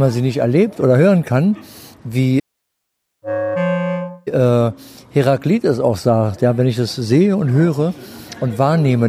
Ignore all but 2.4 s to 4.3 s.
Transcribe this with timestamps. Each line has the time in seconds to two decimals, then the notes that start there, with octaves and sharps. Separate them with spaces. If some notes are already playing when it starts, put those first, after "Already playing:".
3.25 G#2 C#5
3.56 F3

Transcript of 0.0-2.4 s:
man sie nicht erlebt oder hören kann, wie